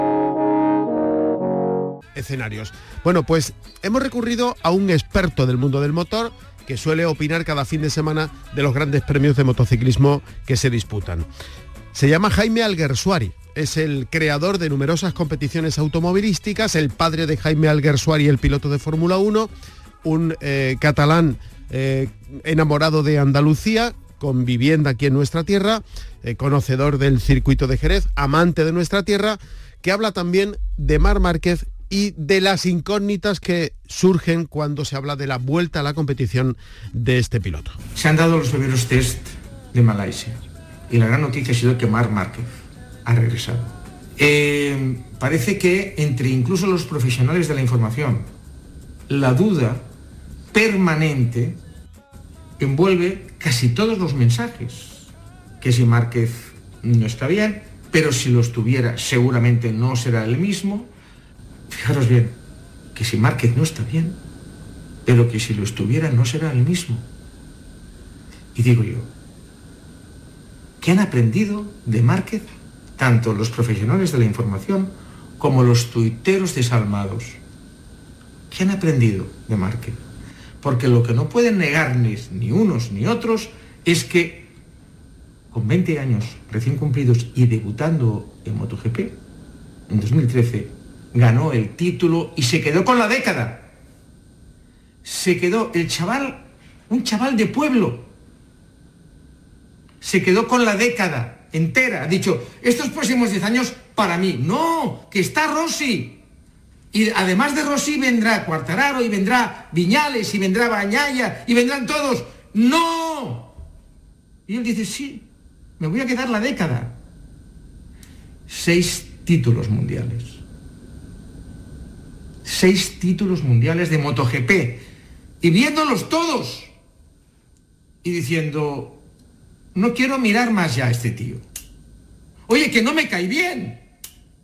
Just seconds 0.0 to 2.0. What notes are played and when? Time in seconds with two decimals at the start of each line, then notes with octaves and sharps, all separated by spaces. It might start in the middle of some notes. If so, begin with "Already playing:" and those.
Already playing: C#3 F#3 D#4 G#4
0.35 C#3 G#3 D#4 G#4
0.86 A#2 F#3 A#3 D#4
1.38 C#3 F#3 A#3